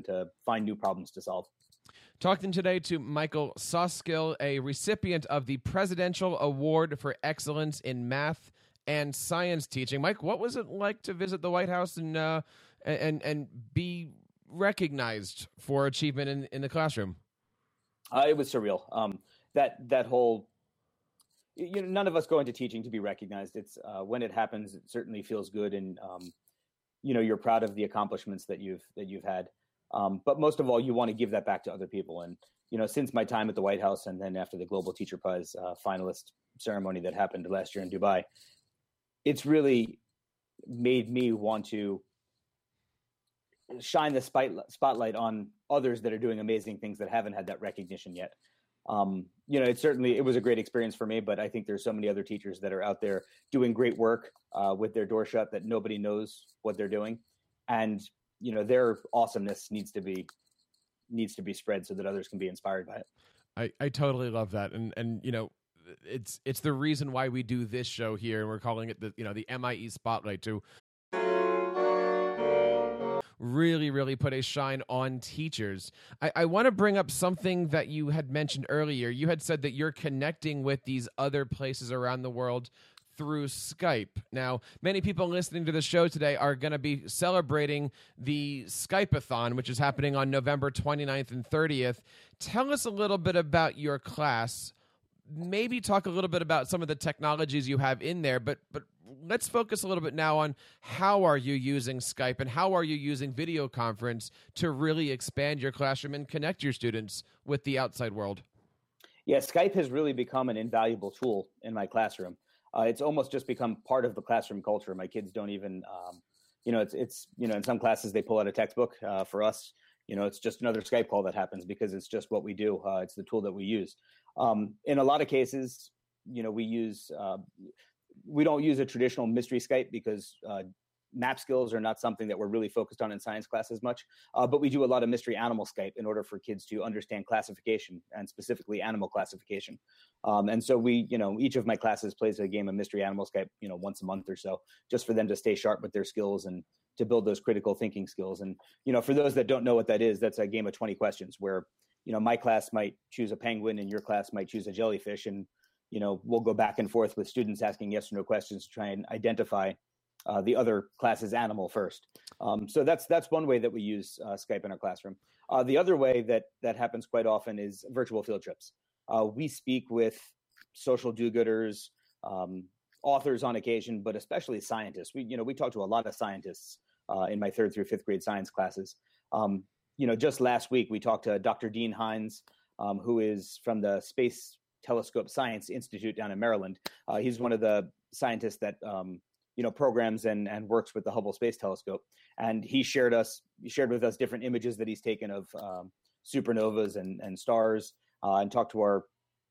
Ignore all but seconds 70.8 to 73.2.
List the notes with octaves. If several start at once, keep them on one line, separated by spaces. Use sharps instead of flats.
F#3 A3 C#4 F4
F#3 A#3 D4 F#4
D2 D3 G3 A#3
C#3 F#3 A#3